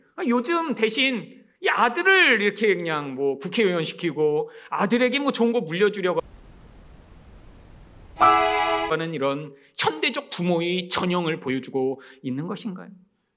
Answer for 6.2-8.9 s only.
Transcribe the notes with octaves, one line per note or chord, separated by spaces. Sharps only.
E4 G#4 F#5 D6 E6